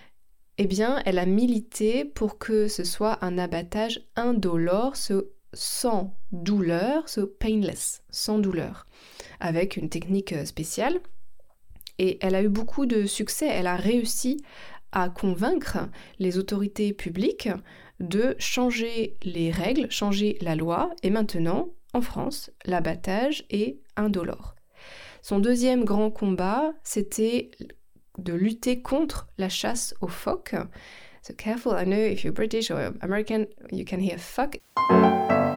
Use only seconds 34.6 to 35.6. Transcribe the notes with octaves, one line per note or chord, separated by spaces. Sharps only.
C6
F#2 F#3 A3
G5
G1 E5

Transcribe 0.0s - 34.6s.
eh bien elle a milité pour que ce soit un abattage indolore, sans douleur, so painless, sans douleur, avec une technique euh, spéciale. Et elle a eu beaucoup de succès, elle a réussi à convaincre les autorités publiques de changer les règles, changer la loi, et maintenant, en France, l'abattage est indolore. Son deuxième grand combat, c'était de lutter contre la chasse aux phoques. So careful, I know if you're British or American, you can hear fuck.